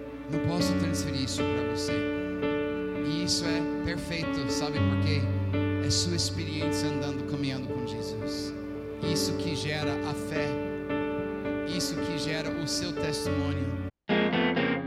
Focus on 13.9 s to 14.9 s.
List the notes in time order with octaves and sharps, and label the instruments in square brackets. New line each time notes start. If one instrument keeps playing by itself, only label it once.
[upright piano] F2 [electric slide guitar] G#3 A#3
[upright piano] F2 [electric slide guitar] A3 B3
[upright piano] C#3 [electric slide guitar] A#3 C4